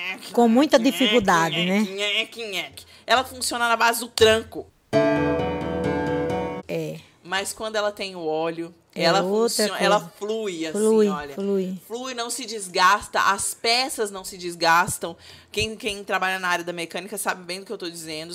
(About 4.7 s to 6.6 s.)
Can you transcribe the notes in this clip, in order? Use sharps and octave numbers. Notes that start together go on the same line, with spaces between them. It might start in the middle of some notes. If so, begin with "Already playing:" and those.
D3 E5
E2
F#3
E2
D3
E2
F#3